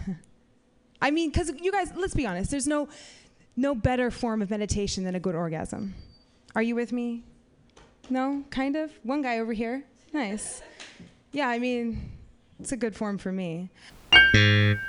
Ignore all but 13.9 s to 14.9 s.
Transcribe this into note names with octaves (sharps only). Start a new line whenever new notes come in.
G6 C#7 F7
G#2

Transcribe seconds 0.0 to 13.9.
I mean, because you guys, let's be honest, there's no no better form of meditation than a good orgasm. Are you with me? No? Kind of? One guy over here. Nice. Yeah, I mean, it's a good form for me.